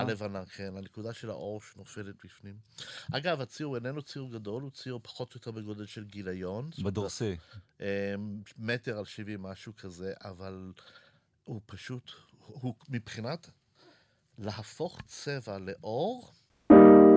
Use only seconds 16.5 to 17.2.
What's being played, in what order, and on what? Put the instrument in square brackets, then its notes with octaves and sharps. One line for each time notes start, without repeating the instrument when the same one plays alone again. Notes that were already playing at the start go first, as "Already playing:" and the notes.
[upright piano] G3 A#3 D#4